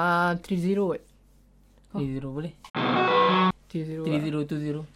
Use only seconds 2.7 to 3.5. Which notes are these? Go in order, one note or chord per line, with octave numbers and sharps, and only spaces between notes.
C#2 B2
F#4
F#2 B4
F#3